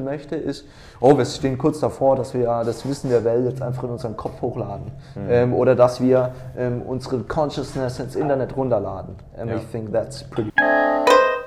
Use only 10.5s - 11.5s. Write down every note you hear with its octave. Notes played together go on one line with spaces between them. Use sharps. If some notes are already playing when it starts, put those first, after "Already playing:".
A3 C4 D4 D#5 G#5
B4 C5 D#5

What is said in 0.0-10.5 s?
möchte, ist, oh, wir stehen kurz davor, dass wir das Wissen der Welt jetzt einfach in unseren Kopf hochladen. Ähm, oder dass wir ähm, unsere Consciousness ins Internet runterladen. And Ja. I think that's pretty